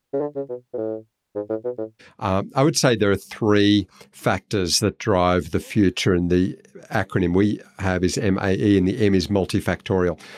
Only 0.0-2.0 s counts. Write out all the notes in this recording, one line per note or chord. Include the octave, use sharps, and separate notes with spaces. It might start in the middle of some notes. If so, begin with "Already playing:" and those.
C#3
D3
C#3
B2
B2
A2
G#2
A2
B2
A2